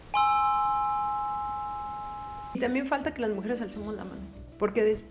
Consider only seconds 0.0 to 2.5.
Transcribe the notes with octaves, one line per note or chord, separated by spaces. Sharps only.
G#5 C6 E6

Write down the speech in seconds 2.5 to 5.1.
también falta que las mujeres alcemos la mano, porque de,